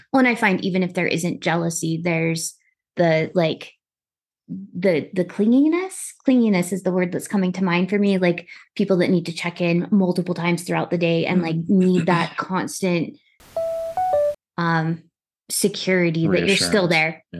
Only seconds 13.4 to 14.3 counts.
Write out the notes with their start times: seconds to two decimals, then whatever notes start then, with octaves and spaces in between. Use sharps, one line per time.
13.57 E5
13.97 F#5
14.13 D5